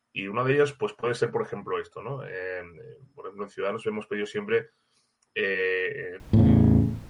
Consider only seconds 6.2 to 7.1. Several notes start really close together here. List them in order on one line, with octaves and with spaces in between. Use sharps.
A2 E2 C#3